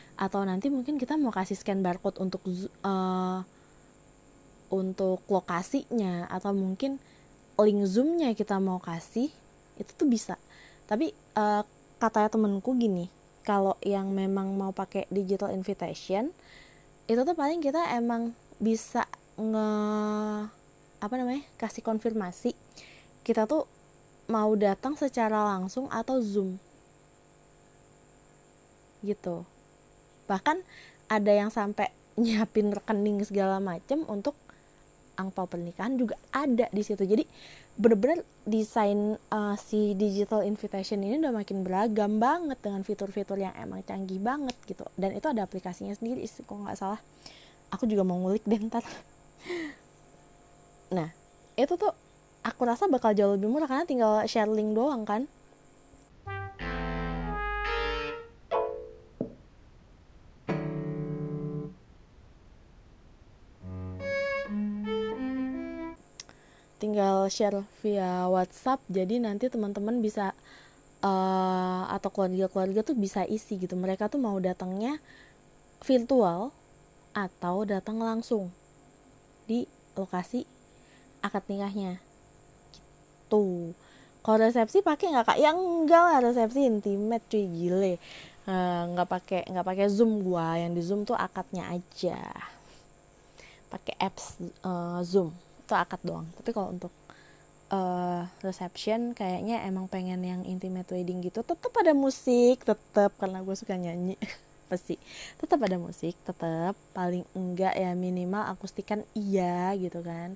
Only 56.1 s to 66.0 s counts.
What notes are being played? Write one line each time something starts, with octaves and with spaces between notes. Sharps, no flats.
G2 G4
G1 E2 C4 E4 A4
G#4
D4 A4 A#4
F4 A4 B4 C#5 E5
D3 D#3 F#3 E4
F#2
C#5
G#3
A4
C4
E4